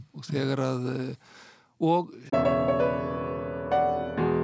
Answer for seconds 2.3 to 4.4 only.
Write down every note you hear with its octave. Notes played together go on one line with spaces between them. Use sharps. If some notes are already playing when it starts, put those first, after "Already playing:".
E1 E2 C#3 C#5 E5
C#5 E5
C#5
B4 D5
D5 F#5
E2 B2 G#3